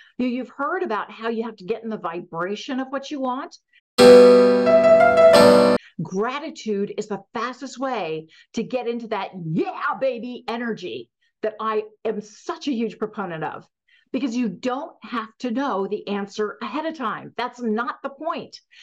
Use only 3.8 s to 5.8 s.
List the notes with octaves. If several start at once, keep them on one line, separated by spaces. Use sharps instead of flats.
B2 G3 B3 E4 G4
E5
E5
F5
E5
B1 B2 G3 D4 D5